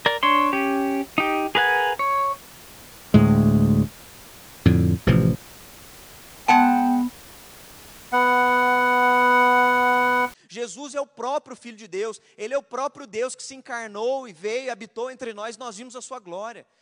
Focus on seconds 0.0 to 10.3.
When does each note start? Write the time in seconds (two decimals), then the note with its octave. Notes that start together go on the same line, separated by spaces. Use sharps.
0.06 A#4 D5
0.23 D4 C#5 C6
0.53 C#4 G4
1.18 D#4 G4
1.55 G#4 A#4 B4 F#5 G#5
1.99 C#5
3.14 D2 A2 G#3
4.65 F2 A2 D3
5.06 A1 C3 E3 F3
6.48 G#3 B3 F#5 G5 A5
8.12 B3 F#5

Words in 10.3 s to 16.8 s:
Jesus é o próprio Filho de Deus, ele é o próprio Deus que se encarnou e veio habitou entre nós, nós vimos a sua glória.